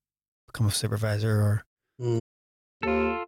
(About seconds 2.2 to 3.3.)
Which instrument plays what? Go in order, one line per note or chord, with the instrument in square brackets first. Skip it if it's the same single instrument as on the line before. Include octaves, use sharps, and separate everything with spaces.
[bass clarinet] D#2 [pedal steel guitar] F4 A4